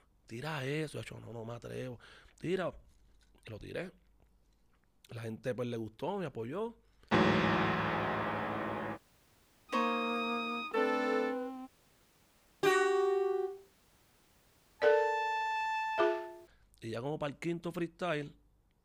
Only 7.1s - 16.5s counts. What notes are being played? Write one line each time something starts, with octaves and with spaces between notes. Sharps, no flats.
A1 D2 G#2 E3 F#3
A#3 D#4 C5 C#5 D#6
A3 C4 D4 A4 B4
F#4 G4
A4 A#4 D5 A5
F4 G#4 E5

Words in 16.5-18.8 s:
Y ya como para el quinto freestyle,